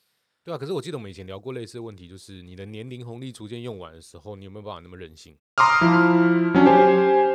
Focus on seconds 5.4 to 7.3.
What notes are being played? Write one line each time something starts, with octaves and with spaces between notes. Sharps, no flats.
A#5 C6 D6 D#6 F6
F3 E4
F#3 C#4 D4
G4 C5 G#5